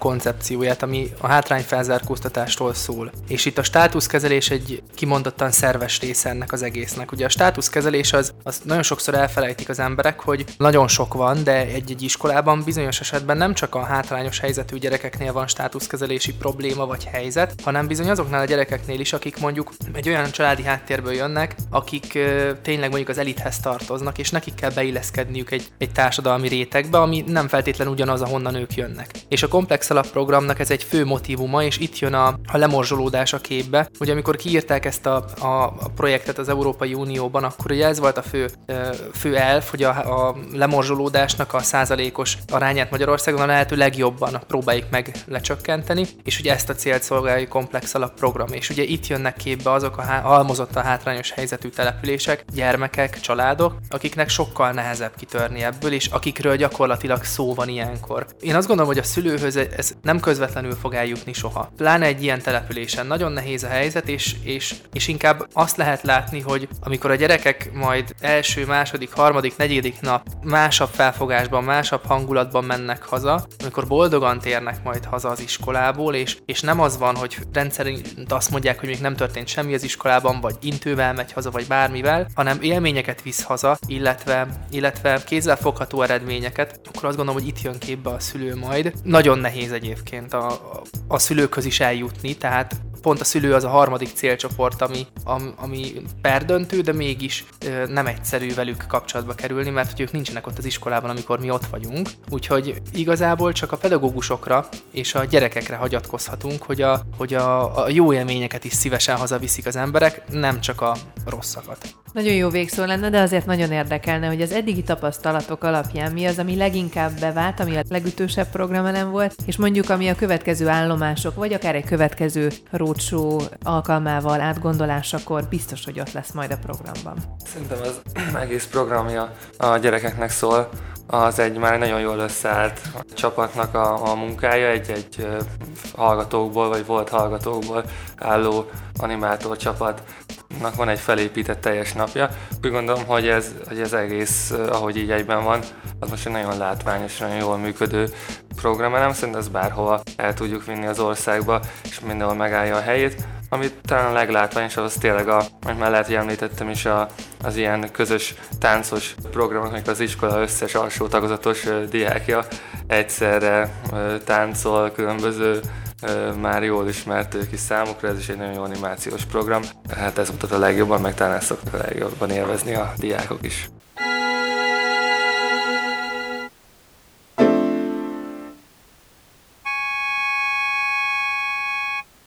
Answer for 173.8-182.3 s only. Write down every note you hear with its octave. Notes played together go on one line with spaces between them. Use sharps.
B3 G#4 G#5 F6 B6
F3 A3 C4 D4 A4 E5
G#5 C#6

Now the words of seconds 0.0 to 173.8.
alapkoncepcióját, ami a hátrányfelzárkóztatásról szól. És itt a státuszkezelés egy kimondottan szerves része ennek az egésznek. Ugye a státuszkezelés az, az nagyon sokszor elfelejtik az emberek, hogy nagyon sok van, de egy-egy iskolában bizonyos esetben nem csak a hátrányos helyzetű gyerekeknél van státuszkezelési probléma vagy helyzet, hanem bizony azoknál a gyerekeknél is, akik mondjuk egy olyan családi háttérből jönnek, akik ö, tényleg mondjuk az elithez tartoznak, és nekik kell beilleszkedniük egy, egy társadalmi rétegbe, ami nem feltétlenül ugyanaz, ahonnan ők jönnek. És a komplex alapprogramnak ez egy fő motivuma, és itt jön a, a lemorzsolódás a képbe, hogy amikor kiírták ezt a, a, a projektet az Európai Unióban, akkor ugye ez volt a fő, fő elf, hogy a, a lemorzsolódásnak a százalékos arányát Magyarországon a lehető legjobban próbáljuk meg lecsökkenteni, és ugye ezt a célt szolgálja komplex alapprogram. És ugye itt jönnek képbe azok a há- a hátrányos helyzetű települések, gyermekek, családok, akiknek sokkal nehezebb kitörni ebből, és akikről gyakorlatilag szó van ilyenkor. Én azt gondolom, hogy a szülőhöz ez nem közvetlenül fog eljutni soha. Pláne egy ilyen településen. Nagyon nehéz a helyzet, és, és, és inkább azt lehet látni, hogy amikor a gyerekek majd első, második, harmadik, negyedik nap másabb felfogásban, másabb hangulatban mennek haza, amikor boldogan térnek majd haza az iskolából, és, és nem az van, hogy rendszerint azt mondják, hogy még nem történt semmi az iskolában, vagy intővel megy haza, vagy bármivel, hanem élményeket visz haza, illetve, illetve kézzelfogható eredményeket, akkor azt gondolom, hogy itt jön képbe a szülő majd. Nagyon nehéz egyébként a, a, szülőkhöz is eljutni, tehát pont a szülő az a harmadik célcsoport, ami, ami perdöntő, de mégis nem egyszerű velük kapcsolatba kerülni, mert hogy ők nincsenek ott az iskolában, amikor mi ott vagyunk. Úgyhogy igazából csak a pedagógusokra és a gyerekekre hagyatkozhatunk, hogy a, hogy a, a jó élményeket is szívesen hazaviszik az emberek, nem csak a rosszakat. Nagyon jó végszó lenne, de azért nagyon érdekelne, hogy az eddigi tapasztalatok alapján mi az, ami leginkább bevált, ami a legütősebb programelem volt, és mondjuk ami a következő állomások, vagy akár egy következő roadshow alkalmával, átgondolásakor biztos, hogy ott lesz majd a programban. Szerintem az egész programja a gyerekeknek szól, az egy már nagyon jól összeállt a csapatnak a, a munkája, egy-egy hallgatókból, vagy volt hallgatókból álló animátor csapatnak van egy felépített teljes napja. Úgy gondolom, hogy ez, hogy ez egész, ahogy így egyben van, az most egy nagyon látványos, nagyon jól működő program, nem szerintem ez bárhova el tudjuk vinni az országba, és mindenhol megállja a helyét. Amit talán leglátványosabb, az tényleg, a, amit már lehet, hogy említettem is, a, az ilyen közös táncos programok, amikor az iskola összes alsó tagozatos diákja egyszerre táncol különböző már jól ismert kis számukra, ez is egy nagyon jó animációs program. Hát ez mutat a legjobban, meg talán ezt szoktak a legjobban élvezni a diákok is.